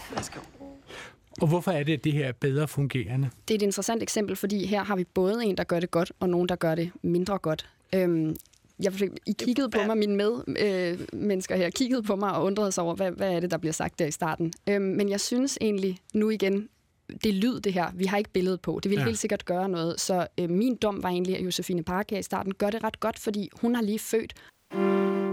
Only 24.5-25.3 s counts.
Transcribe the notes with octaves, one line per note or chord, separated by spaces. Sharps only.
G3 F4